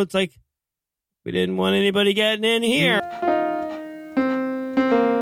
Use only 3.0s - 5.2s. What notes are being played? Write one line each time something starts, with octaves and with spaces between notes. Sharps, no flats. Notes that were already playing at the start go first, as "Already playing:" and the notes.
Already playing: F4
F4
D#4
C4
C4
A#3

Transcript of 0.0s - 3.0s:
It's like, we didn't want anybody getting in here.